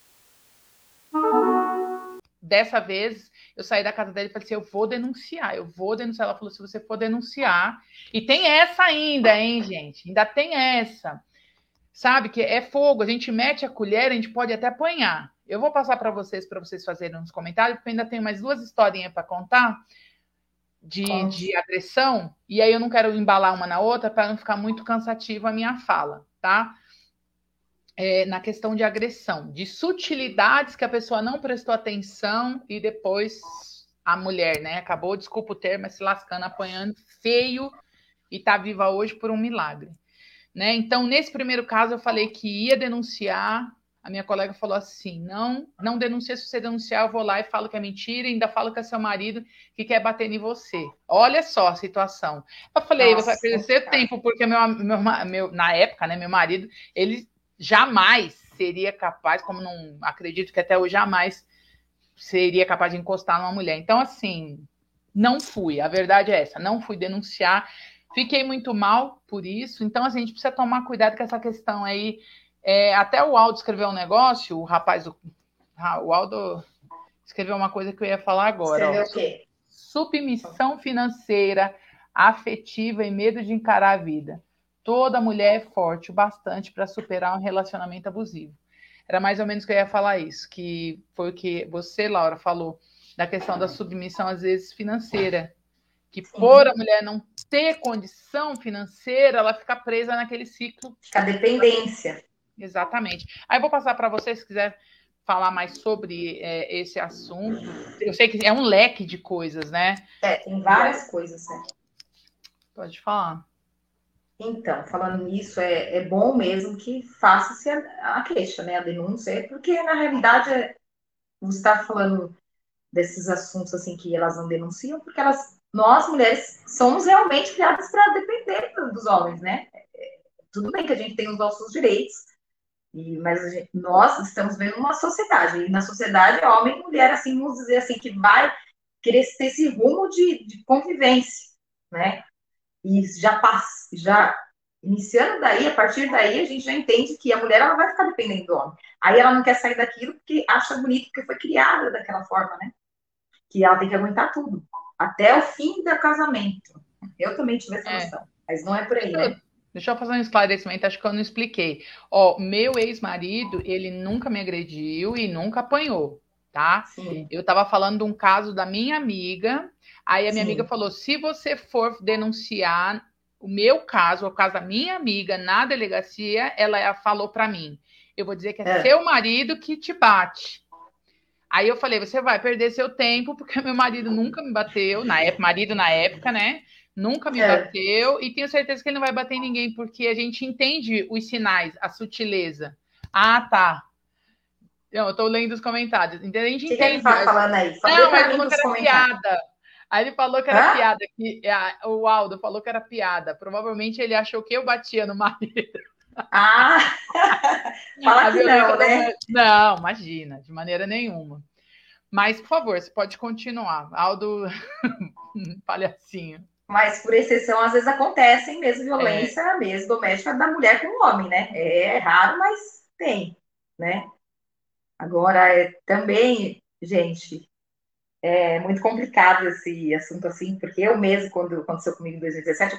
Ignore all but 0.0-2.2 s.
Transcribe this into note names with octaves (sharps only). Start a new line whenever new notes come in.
D#4
A4
B3
F#4